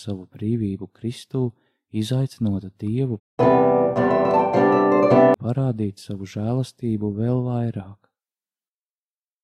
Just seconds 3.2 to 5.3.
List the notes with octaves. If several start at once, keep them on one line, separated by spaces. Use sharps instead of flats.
E2 C3 G3 B3 B4
E2 C3 G3 B3 D5
E5
E5
A5
G5
C3 G3 B3 D4 F5
E5
C5
D5
C3 G3 B3 D4 E5